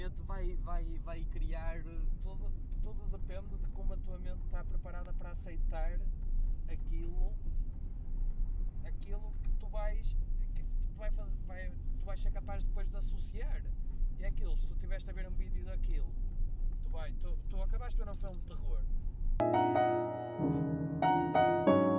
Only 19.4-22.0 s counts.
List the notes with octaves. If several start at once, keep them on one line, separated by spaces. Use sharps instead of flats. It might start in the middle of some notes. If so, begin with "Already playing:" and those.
Already playing: A#2 G#3 D#4 D#5 E5 G#5
F#5 A#5
D#5 F#5
E1 D#2 C#3
F#5 A#5
D#5 F#5
G#2 F#3 C#4 C#5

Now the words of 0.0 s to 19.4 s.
mente vai, vai, vai criar. eh, Tudo, tudo depende de como a tua mente está preparada para aceitar aquilo, aquilo que tu vais, que tu vai fazer, vai, tu vais ser capaz depois de associar. E é aquilo, se tu estiveste a ver um vídeo daquilo, tu, vai, tu, tu acabaste de ver um filme de terror,